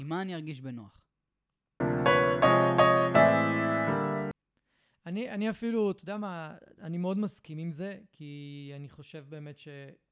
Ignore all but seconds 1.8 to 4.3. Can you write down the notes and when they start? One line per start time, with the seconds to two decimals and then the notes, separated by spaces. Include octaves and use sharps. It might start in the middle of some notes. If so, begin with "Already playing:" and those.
Already playing: D2 C3 F3 A#3 D4
2.06 B4 C#5
2.42 C3 F3 G#3 C#5 D#5
2.78 C#5 D#5
3.14 A2 E3 G#3 C4 D5 E5
3.87 D3 G3 A#3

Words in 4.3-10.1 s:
אני, אני אפילו, אתה יודע מה, אני מאוד מסכים עם זה, כי אני חושב באמת